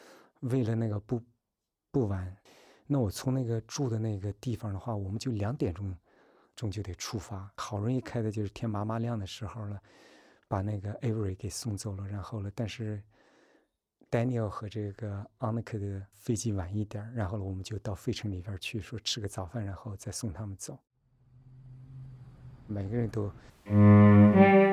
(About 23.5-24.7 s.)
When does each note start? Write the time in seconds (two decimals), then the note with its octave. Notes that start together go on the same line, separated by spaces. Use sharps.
23.70 G#2
24.37 G3